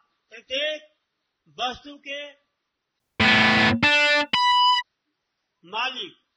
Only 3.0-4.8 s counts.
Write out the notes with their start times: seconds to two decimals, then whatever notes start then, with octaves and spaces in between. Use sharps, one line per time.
3.21 A2 B3
3.83 D4
4.34 B5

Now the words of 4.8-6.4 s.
मालिक,